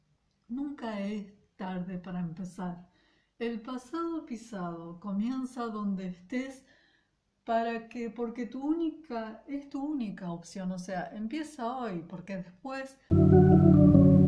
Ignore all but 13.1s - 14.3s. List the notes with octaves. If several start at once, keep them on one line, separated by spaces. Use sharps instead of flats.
F#2 D3 F#3 E4
F#4
E4
D4
F#2 D3 F#3 C#4